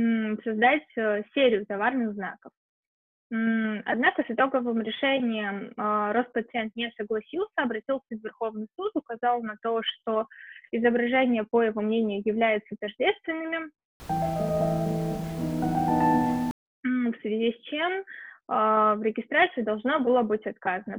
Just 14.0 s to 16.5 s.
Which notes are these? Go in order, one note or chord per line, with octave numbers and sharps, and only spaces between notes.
E3 G5
E5
A3 E4 D#5
D#5
E3 E5
A3 E4
E3
B3 D#4
E3 F#5
G5
B3 D#4 A5
A5
B2